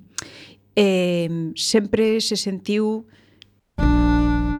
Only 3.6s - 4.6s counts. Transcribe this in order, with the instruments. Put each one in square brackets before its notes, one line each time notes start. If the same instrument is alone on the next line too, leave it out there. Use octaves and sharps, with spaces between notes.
[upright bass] D#1 A#1 [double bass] D4